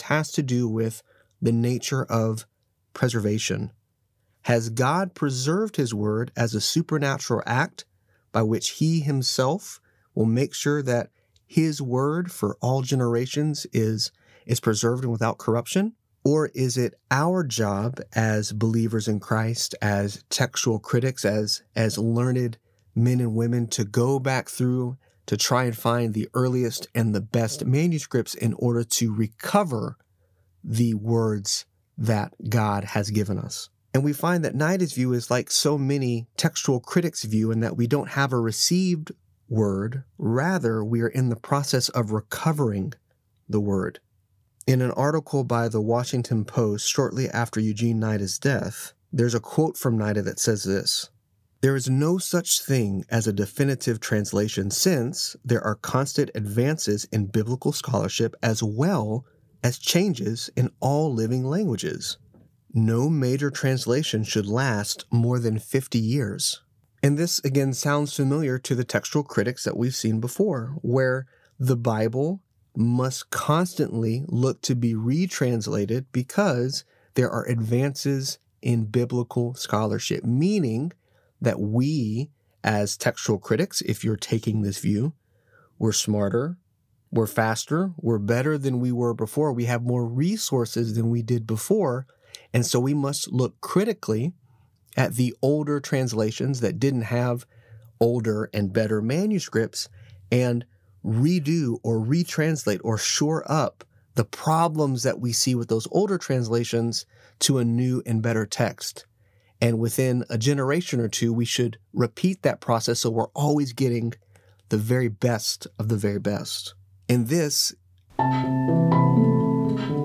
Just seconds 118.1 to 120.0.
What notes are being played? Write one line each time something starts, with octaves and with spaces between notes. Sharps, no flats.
C3 A5
C3
E3
C3 B5
A3
C3
G#3
D3